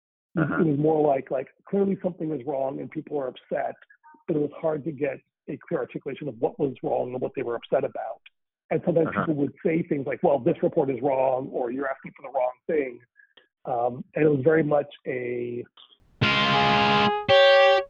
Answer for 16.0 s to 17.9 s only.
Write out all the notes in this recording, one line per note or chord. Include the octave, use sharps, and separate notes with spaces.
G#3 F4
G#4
G4 C#5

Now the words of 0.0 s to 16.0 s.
Uh-huh. It was more like, like clearly something is wrong and people are upset, but it was hard to get a clear articulation of what was wrong and what they were upset about. And sometimes Uh-huh. people would say things like, well, this report is wrong, or you're asking for the wrong thing. Um, and it was very much a,